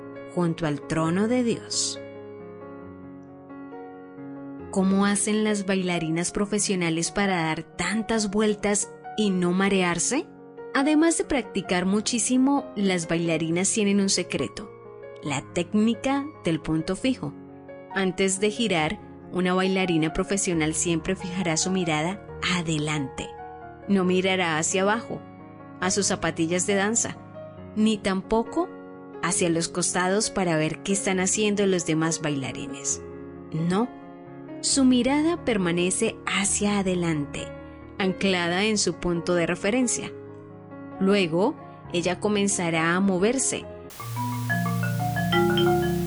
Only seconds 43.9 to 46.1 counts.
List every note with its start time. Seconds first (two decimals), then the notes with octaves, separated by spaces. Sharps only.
44.00 A#2
44.16 B3
44.33 A#2
44.50 F3
44.66 A#2
44.83 D3
45.00 D2
45.16 F3
45.32 G#3 F4
45.49 D3
45.57 F4
45.66 D2
45.82 F3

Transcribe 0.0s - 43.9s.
junto al trono de Dios. ¿Cómo hacen las bailarinas profesionales para dar tantas vueltas y no marearse? Además de practicar muchísimo, las bailarinas tienen un secreto, la técnica del punto fijo. Antes de girar, una bailarina profesional siempre fijará su mirada adelante. No mirará hacia abajo, a sus zapatillas de danza, ni tampoco hacia los costados para ver qué están haciendo los demás bailarines. No, su mirada permanece hacia adelante, anclada en su punto de referencia. Luego, ella comenzará a moverse,